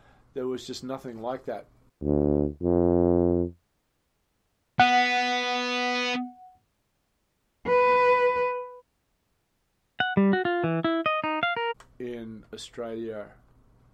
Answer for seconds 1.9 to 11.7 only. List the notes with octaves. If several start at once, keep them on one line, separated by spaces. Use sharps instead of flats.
D2
F2
B3 F#5
B4
F#5
G3
F#4
F4
E3
E4
D#5
D#4
F5
A#4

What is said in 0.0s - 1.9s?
There was just nothing like that